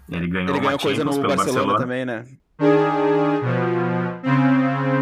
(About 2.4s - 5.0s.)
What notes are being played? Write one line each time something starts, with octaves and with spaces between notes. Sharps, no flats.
D#3 D4 G#4
B2 F3
C#3 C4